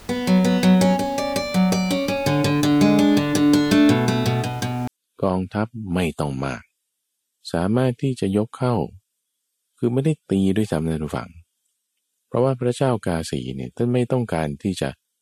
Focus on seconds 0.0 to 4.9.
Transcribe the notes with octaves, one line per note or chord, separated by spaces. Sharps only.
B3
F#3
B3
F#3
C#4
C#4
D5
D5
F#3
D5
C#4
C#4
D3
D3
D3
G#3
D4
D3
D3
D4
A3
B2
A3
B2
B2
B2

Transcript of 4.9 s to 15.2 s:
กองทัพไม่ต้องมากสามารถที่จะยกเข้าคือไม่ได้ตีด้วยซ้ำนะทุกฝังเพราะว่าพระเจ้ากาสีเนี่ยท่านไม่ต้องการที่จะ